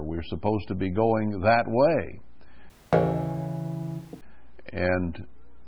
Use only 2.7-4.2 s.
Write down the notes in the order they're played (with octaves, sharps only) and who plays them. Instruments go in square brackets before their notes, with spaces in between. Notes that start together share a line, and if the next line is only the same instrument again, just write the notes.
[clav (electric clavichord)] A1 D#2 [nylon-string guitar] C#3 E3 C#5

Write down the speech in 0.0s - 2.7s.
We're supposed to be going that way.